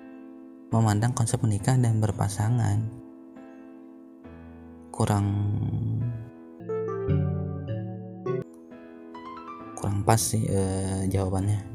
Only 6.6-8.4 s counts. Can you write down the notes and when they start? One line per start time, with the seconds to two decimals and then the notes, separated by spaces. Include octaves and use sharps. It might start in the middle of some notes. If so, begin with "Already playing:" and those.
Already playing: A2 F3
6.69 A4
6.88 G4
7.08 F#2 D3 F#3
7.68 A2 F#3
8.26 C3 E3 F#4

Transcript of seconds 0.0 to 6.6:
memandang konsep menikah dan berpasangan. Kurang